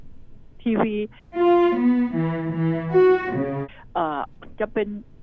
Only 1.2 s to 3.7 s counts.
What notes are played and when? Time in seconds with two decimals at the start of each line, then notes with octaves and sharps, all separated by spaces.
1.34 F4
1.78 B3
2.15 E3
2.52 E3
2.91 F#4
3.34 C#3